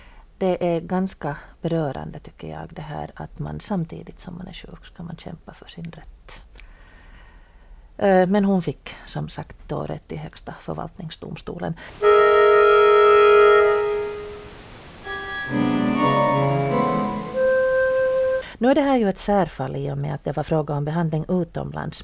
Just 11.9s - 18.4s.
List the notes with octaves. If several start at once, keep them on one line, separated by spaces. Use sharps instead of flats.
G#4 A#4 D#5 E5
G4 G#6
C3 F#3 G#3 B3 D4
C#3 D#4 B4 D5 A#5 C#6
C#3 E3
E3 G#3 A3 B3 C5
C5